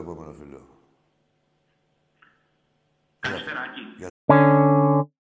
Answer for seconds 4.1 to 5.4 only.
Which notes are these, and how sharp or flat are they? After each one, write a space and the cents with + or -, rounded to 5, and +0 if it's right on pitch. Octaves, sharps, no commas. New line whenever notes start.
D3 +0 C#4 +0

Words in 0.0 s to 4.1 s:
επόμενο φίλο. Καλησπέρα, Άκη. Γεια